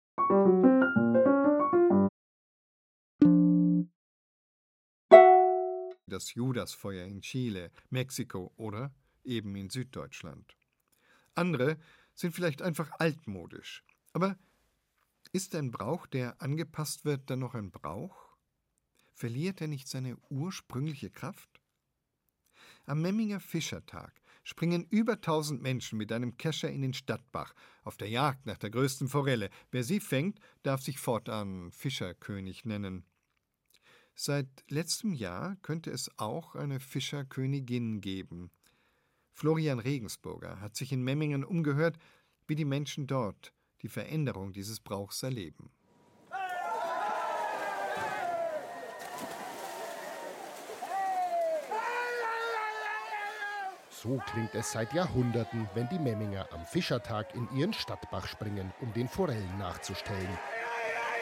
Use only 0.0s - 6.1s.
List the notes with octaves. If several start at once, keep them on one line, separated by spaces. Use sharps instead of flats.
C#6
G3
F#3
C4
F6
A#2
C5
C#4
D4
C#6
F4
G2
F3 D4
F#4 E5 F#5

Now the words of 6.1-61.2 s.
das Judasfeuer in Chile, Mexiko oder eben in Süddeutschland. Andere sind vielleicht einfach altmodisch, aber ist ein Brauch, der angepasst wird, dann noch ein Brauch? Verliert er nicht seine ursprüngliche Kraft? Am Memminger Fischertag springen über tausend Menschen mit einem Kescher in den Stadtbach auf der Jagd nach der größten Forelle. Wer sie fängt, darf sich fortan Fischerkönig nennen. Seit letztem Jahr könnte es auch eine Fischerkönigin geben. Florian Regensburger hat sich in Memmingen umgehört, wie die Menschen dort die Veränderung dieses Brauchs erleben. So klingt es seit Jahrhunderten, wenn die Memminger am Fischertag in ihren Stadtbach springen, um den Forellen nachzustellen.